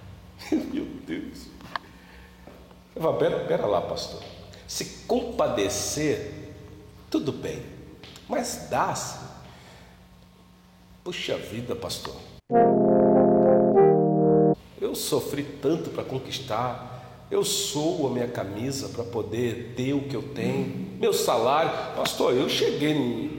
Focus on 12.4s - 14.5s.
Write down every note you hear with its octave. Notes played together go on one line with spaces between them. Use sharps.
C3 F3 G#3 A#3
C4
C4
D#3 G3 A#3 G4